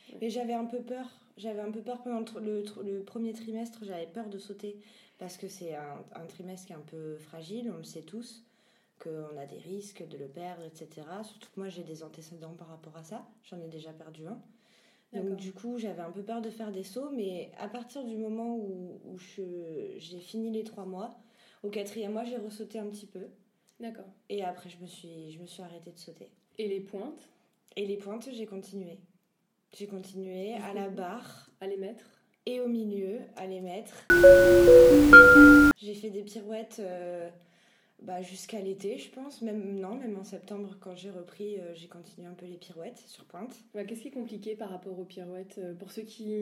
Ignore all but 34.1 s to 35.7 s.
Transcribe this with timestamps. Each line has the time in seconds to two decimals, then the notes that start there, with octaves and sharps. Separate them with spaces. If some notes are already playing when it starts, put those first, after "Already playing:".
Already playing: F4 F#6
34.24 C#5
34.45 F4
34.67 B4
34.90 D4
35.12 B4 F6
35.35 D4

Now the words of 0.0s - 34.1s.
Mais j'avais un peu peur. J'avais un peu peur pendant le, le premier trimestre. J'avais peur de sauter parce que c'est un, un trimestre qui est un peu fragile. On le sait tous qu'on a des risques de le perdre, etc. Surtout que moi j'ai des antécédents par rapport à ça. J'en ai déjà perdu un. Donc du coup j'avais un peu peur de faire des sauts. Mais à partir du moment où, où j'ai fini les trois mois, au quatrième mois j'ai ressauté un petit peu. D'accord. Et après je me suis, je me suis arrêtée de sauter. Et les pointes? Et les pointes j'ai continué. J'ai continué à la barre. à les mettre et au milieu à les mettre.